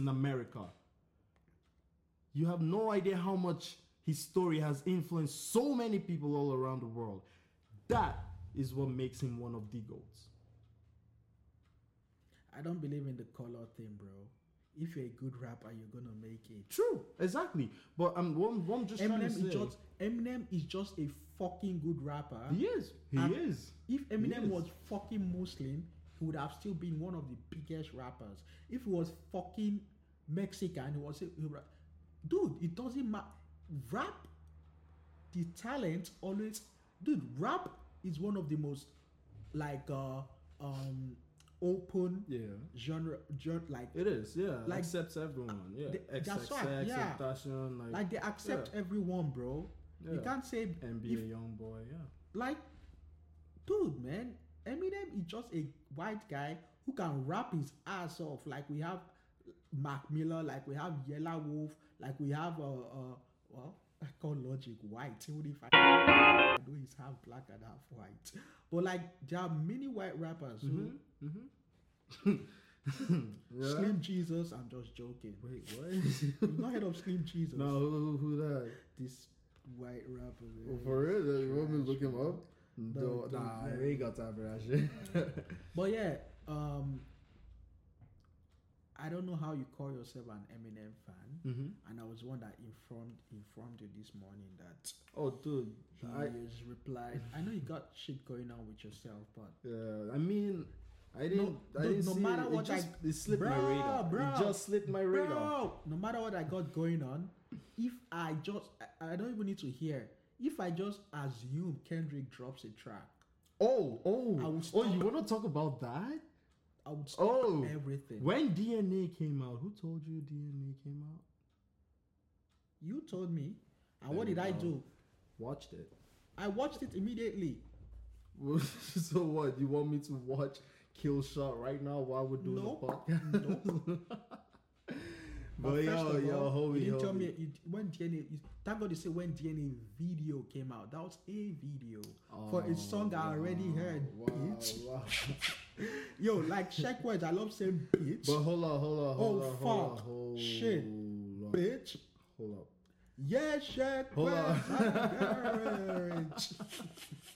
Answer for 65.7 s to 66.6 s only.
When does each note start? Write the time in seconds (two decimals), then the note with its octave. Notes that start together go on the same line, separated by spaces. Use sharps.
65.73 C#4 F4 F#4 A#4 B4
66.07 D4 F4 F#4 G#4
66.39 C5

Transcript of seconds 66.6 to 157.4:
know he's half black and half white. But like there are many white rappers who Yeah. Slim Jesus. I'm just joking. Wait, what? You've not heard of Slim Jesus? no, who, who that? This white rapper. Oh, man. for real? You want me to look him up? No, don't, nah. I ain't got time for that shit. But yeah, um, I don't know how you call yourself an Eminem fan, Mhm. and I was one that informed informed you this morning that oh, dude. he I, has replied. I know you got shit going on with yourself, but yeah, I mean, I didn't, I didn't no see matter it. what it just, I- it slipped my Bro, radar. bro, it just slipped my radar. bro, no matter what I got going on, if I just I, I don't even need to hear. If I just assume Kendrick drops a track, Oh, oh, oh! You want to talk about that? I would stop Oh, everything. When DNA came out, who told you DNA came out? you told me, and There what did I do? Watched it. I watched it immediately. so what? You want me to watch Kill Shot right now while we're doing Nope. the podcast? Nope. But first yo, of yo, all, homie, you didn't tell me you, when DNA. You, thank God you say when DNA video came out. That was a video for a song that I oh, already heard. Oh, Wow, bitch. wow. Yo, like check words. I love saying bitch. But hold on, hold on, hold Oh, on, hold on, fuck. hold Shit. on. bitch. Hold up. Yeah, check Hold. Garage.